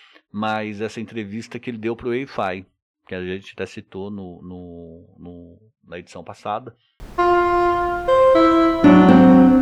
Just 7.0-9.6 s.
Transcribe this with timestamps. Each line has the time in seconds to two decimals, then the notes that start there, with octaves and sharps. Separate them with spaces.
7.19 F4
8.08 C5
8.35 E4
8.84 F#3 D4
9.09 C4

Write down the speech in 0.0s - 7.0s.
Mas essa entrevista que ele deu para o EIFI que a gente até citou no, no, no na edição passada